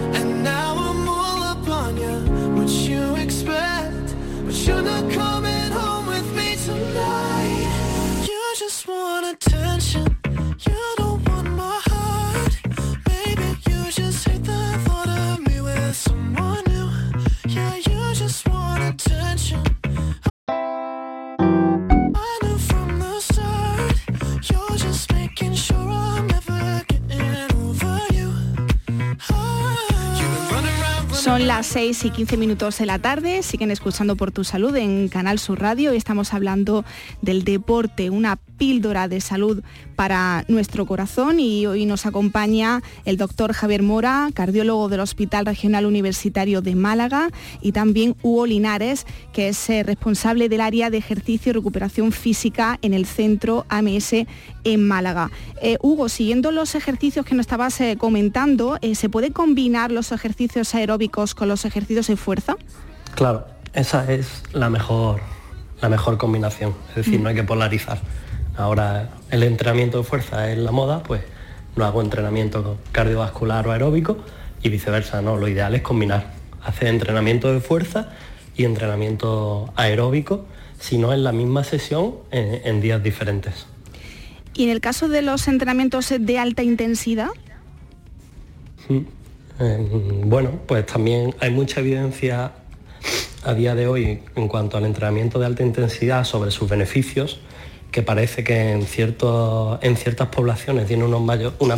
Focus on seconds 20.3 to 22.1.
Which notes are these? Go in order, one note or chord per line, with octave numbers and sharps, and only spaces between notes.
C4 E4 E5
F#2 E3 C4 G4
E1 E3 D4 F#5